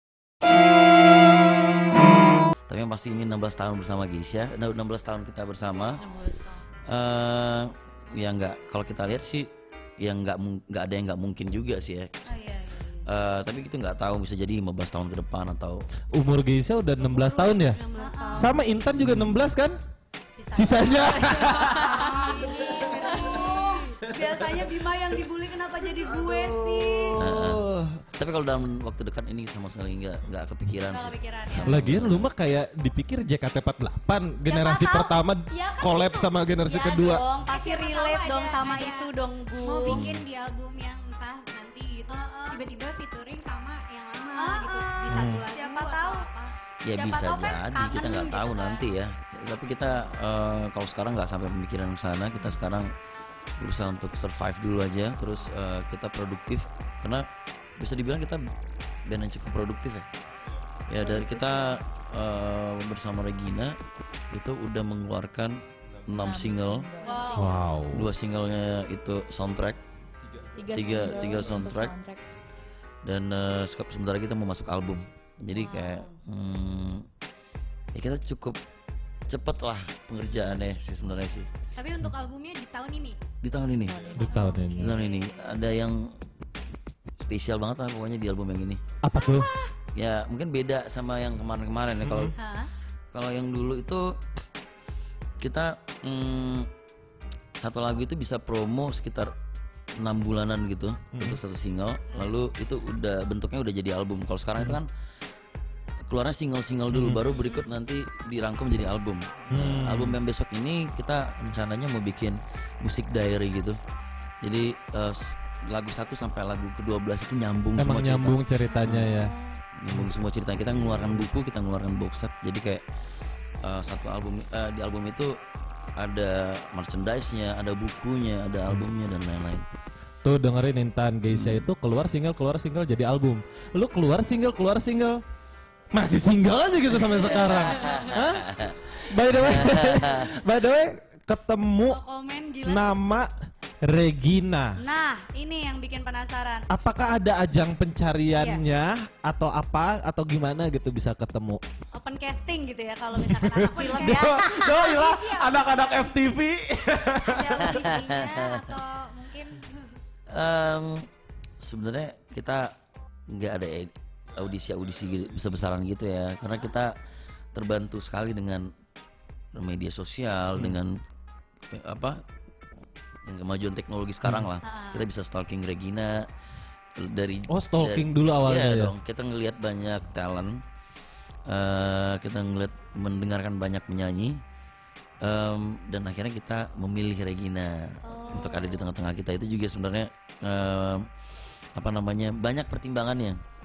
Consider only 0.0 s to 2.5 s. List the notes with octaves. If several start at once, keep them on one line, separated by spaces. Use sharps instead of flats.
F3 E4 F5
D#3 F3 G3 E4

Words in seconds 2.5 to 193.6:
Tapi yang pasti ini 16 tahun bersama Geisha, nah, 16 tahun kita bersama. eh ya nggak kalau kita lihat sih ya nggak nggak ada yang nggak mungkin juga sih ya. Oh, iya, iya. Eh, tapi kita nggak tahu bisa jadi 15 tahun ke depan atau Umur Geisha udah 16 tahun ya? 16 tahun. Sama Intan juga 16 kan? Sisanya. Biasanya Bima yang dibully kenapa jadi gue sih? Oh. tapi kalau dalam waktu dekat ini sama sekali nggak nggak kepikiran sih. ya. Lagian lu mah kayak dipikir JKT48 generasi tahu? pertama Ya kan collab itu. sama generasi Ya kedua. dong, pasti relate ada- dong sama ada- itu dong Bu. Mau bikin di album yang entah nanti gitu. Tiba-tiba featuring sama yang lama Ah, gitu. Di satu lagu Siapa atau tahu. apa. Ya Siapa bisa jadi, kita nggak gitu tahu kan. nanti ya. Tapi kita eh, kalau sekarang nggak sampai pemikiran ke sana, kita sekarang berusaha untuk survive dulu aja, terus eh, kita produktif karena bisa dibilang kita band yang cukup produktif ya. Ya dari kita eh, bersama Regina itu udah mengeluarkan 6 single, Wow. dua singlenya itu soundtrack Tiga- tiga soundtrack. dan eh, sekap- sebentar lagi kita mau masuk album. Jadi kayak hmm, ya kita cukup cepet lah pengerjaannya sih sebenarnya sih Tapi untuk albumnya di tahun ini. di tahun ini. Di tahun ini. Di tahun ini ada yang spesial banget lah pokoknya di album yang ini. Apa tuh? Ya mungkin beda sama yang kemarin-kemarin ya kalau Hah? kalau yang dulu itu kita hmm, satu lagu itu bisa promo sekitar enam bulanan gitu untuk satu single lalu itu udah bentuknya udah jadi album kalau sekarang itu kan keluarnya single-single dulu baru berikut nanti dirangkum jadi album. Nah, album yang besok ini kita rencananya mau bikin musik diary gitu. Jadi s- lagu 1 sampai lagu ke-12 itu nyambung Emang semua cerita. nyambung ceritanya ya. nyambung semua cerita. Kita mengeluarkan buku kita mengeluarkan box set. Jadi kayak uh, satu album uh, di album itu ada merchandise-nya ada bukunya ada albumnya dan lain-lain. Tuh dengerin Intan Geisha itu keluar single keluar single jadi album. Lu keluar single keluar single masih single aja gitu sampai sekarang. Hah? By the way, by the way ketemu Komen gila. nama Regina. Nah, ini yang bikin penasaran. Apakah ada ajang pencariannya atau apa atau gimana gitu bisa ketemu? Open casting gitu ya kalau misalkan anak film ya. Doi lah anak-anak FTV. Ada audisinya atau mungkin Em, sebenarnya kita nggak ada audisi-audisi gitu- besar-besaran gitu ya. Karena kita terbantu sekali dengan media sosial dengan eh, apa dengan kemajuan teknologi sekarang lah. Kita bisa stalking Regina dari Oh, stalking dari- dulu awalnya Iya ya? dong kita ngelihat banyak talent eh, kita ngelihat mendengarkan banyak penyanyi Em, dan akhirnya kita memilih Regina untuk ada di tengah-tengah kita. Itu juga sebenarnya em, apa namanya banyak pertimbangannya